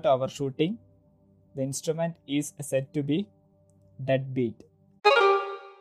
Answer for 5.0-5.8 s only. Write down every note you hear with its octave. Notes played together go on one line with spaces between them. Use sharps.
G#4
C#5
A#4
G4